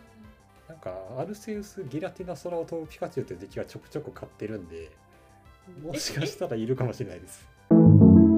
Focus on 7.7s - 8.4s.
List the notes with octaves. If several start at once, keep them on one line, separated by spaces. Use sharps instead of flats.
E3 A3
G#2 D#3
F#2 A3
E4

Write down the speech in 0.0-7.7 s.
なんかアルセウスギラティナ空音ピカチュウっていうデッキがちょくちょく買ってるんでもしかしたらいるかもしれないです。